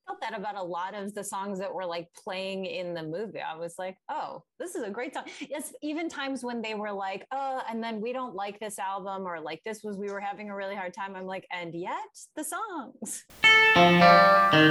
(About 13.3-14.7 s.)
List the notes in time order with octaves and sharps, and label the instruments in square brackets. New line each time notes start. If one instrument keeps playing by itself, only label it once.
[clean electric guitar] A4
F3
G3
D#3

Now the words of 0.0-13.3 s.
I felt that about a lot of the songs that were like playing in the movie. I was like, oh, this is a great song. Yes, even times when they were like, oh, and then we don't like this album, or like this was we were having a really hard time. I'm like, and yet the songs.